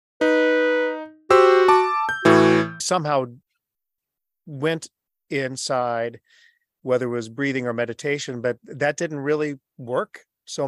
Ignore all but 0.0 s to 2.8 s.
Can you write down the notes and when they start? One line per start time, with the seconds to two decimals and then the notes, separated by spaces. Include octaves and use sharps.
0.21 D#4 B4
1.30 F#4 G4 C5 E6
1.68 A5 D6
2.09 G6
2.25 A2 E3 F#4